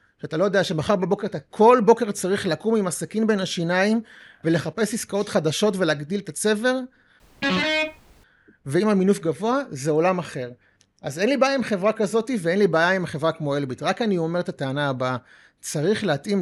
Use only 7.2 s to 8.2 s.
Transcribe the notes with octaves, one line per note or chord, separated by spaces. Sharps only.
C#4
F#3
D4
D#4